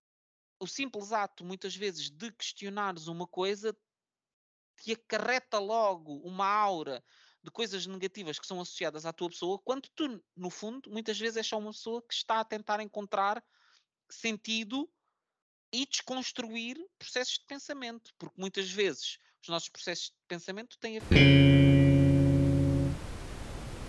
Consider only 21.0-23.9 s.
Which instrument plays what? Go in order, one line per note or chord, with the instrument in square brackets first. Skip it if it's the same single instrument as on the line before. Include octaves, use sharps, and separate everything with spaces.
[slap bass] F2 C#3